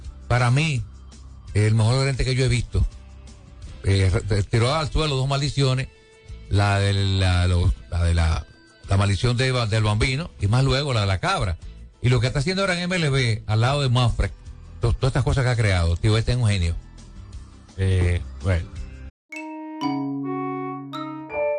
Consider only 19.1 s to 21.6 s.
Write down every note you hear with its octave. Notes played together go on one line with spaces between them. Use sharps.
D#4 C#7 E7
C#3 F#5 B5
F#4
D#4 D#6 E6
A4 D5 D7